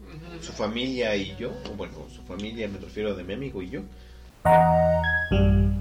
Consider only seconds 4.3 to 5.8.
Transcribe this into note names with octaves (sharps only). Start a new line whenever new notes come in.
E2 D#5 F#5 A#5
G#6
A1 F#2 G3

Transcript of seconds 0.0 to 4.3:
Su familia y yo, o bueno, su familia me refiero de mi amigo y yo.